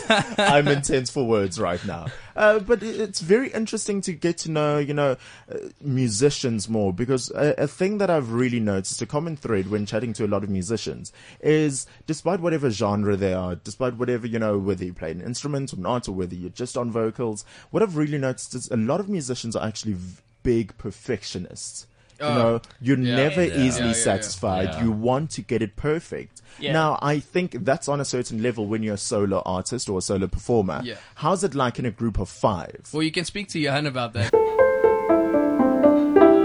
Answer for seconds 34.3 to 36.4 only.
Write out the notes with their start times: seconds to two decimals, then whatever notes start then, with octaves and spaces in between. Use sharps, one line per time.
34.33 A4
34.59 C5
34.84 A4
35.09 E4
35.34 D4
35.59 C4
35.83 D4
36.16 G4
36.21 E4